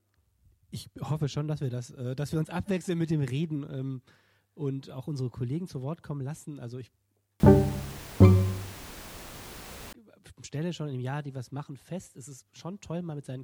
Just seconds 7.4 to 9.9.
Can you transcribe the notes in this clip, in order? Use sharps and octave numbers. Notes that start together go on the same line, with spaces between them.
C#2 G2 D4 G4
G2 F#3 C6 D6